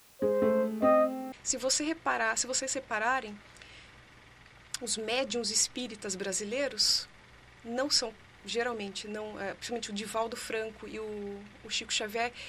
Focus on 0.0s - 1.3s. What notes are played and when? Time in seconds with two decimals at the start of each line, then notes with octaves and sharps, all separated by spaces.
0.22 G#3 C5
0.42 A3
0.82 C4 D#5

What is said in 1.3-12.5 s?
Se você reparar, se vocês repararem, os médiums espíritas brasileiros não são geralmente não é, principalmente o Divaldo Franco e o, o, Chico Xavier